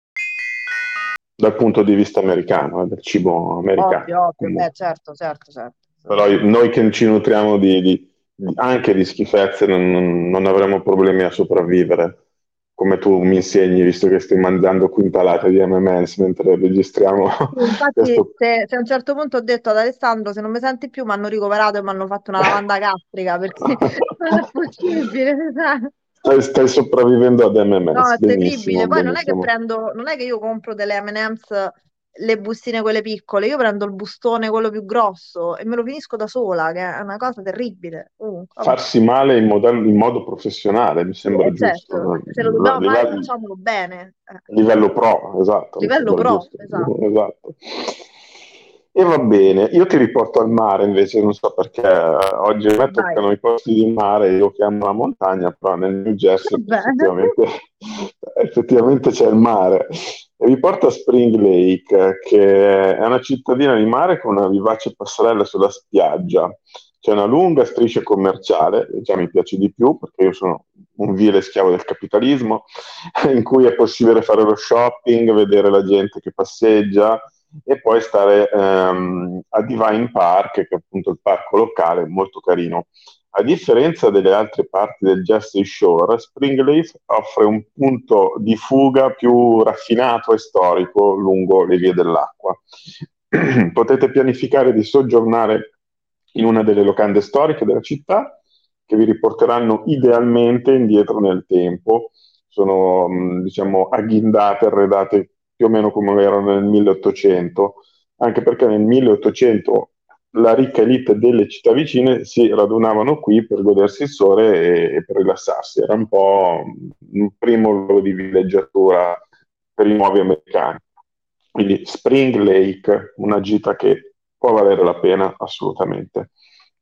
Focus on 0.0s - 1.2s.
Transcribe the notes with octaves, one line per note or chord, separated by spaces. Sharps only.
C7 D#7
B6
F#6 A#6
D#6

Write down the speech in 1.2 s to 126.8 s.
Dal punto di vista americano, eh, del cibo americano. Ovvio, ovvio, beh, certo, certo, certo. Però noi che ci nutriamo di, di, anche di schifezze non, non avremo problemi a sopravvivere come tu mi insegni, visto che stai mangiando quintalate di MMS mentre registriamo. Infatti, questo... se, se, a un certo punto ho detto ad Alessandro, se non mi senti più, mi hanno ricoverato e mi hanno fatto una lavanda gastrica perché non è possibile. Stai, stai, sopravvivendo ad MMS. No, è terribile. Poi non è che prendo, non è che io compro delle MMs le bustine quelle piccole, io prendo il bustone quello più grosso e me lo finisco da sola, che è una cosa terribile. Uh, Farsi male in, modo, in modo professionale mi sembra sì, giusto. Certo. Se lo dobbiamo no, fare, facciamolo bene. Livello pro, esatto. Livello pro, esatto. esatto. E va bene, io ti riporto al mare invece, non so perché oggi a me toccano i posti di mare, io chiamo la montagna, però nel New Jersey effettivamente, effettivamente c'è il mare e vi porto a Spring Lake, che è una cittadina di mare con una vivace passerella sulla spiaggia. C'è una lunga striscia commerciale, già mi piace di più perché io sono un vile schiavo del capitalismo, in cui è possibile fare lo shopping, vedere la gente che passeggia e poi stare ehm, a Divine Park, che è appunto il parco locale, molto carino. A differenza delle altre parti del Jersey Shore, Springleaf offre un punto di fuga più raffinato e storico lungo le vie dell'acqua. Potete pianificare di soggiornare in una delle locande storiche della città che vi riporteranno idealmente indietro nel tempo. Sono diciamo agghindate, arredate più o meno come erano nel 1800, anche perché nel 1800 la ricca elite delle città vicine si radunavano qui per godersi il sole e, e per rilassarsi. Era un po' un primo luogo di villeggiatura per i nuovi americani. Quindi Spring Lake, una gita che può valere la pena assolutamente.